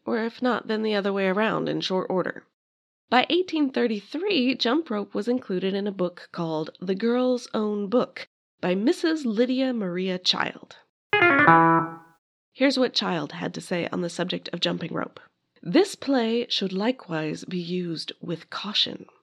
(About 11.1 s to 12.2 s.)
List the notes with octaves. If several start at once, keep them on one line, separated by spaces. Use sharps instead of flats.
G#4
F4
C#4
D4
E3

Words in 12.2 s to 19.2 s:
Here's what Child had to say on the subject of jumping rope. This play should likewise be used with caution.